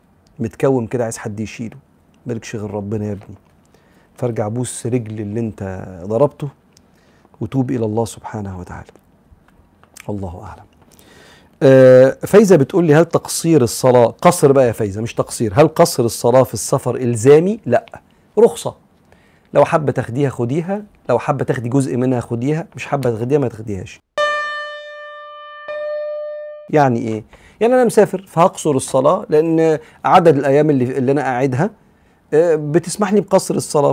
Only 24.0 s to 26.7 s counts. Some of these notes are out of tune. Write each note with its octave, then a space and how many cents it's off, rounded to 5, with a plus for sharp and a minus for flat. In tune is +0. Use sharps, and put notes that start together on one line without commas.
D5 +15
D5 +30